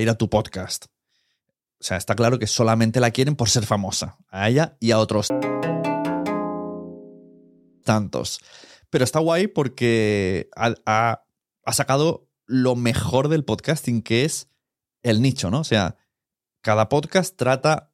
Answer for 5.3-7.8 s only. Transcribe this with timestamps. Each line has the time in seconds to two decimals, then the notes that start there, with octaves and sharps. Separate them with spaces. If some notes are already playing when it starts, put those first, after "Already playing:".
Already playing: C3 D4
5.42 G#3
5.63 E3
5.84 D4
6.05 F2
6.26 G#3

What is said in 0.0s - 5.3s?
ir a tu podcast. O sea, está claro que solamente la quieren por ser famosa, a ella y a otros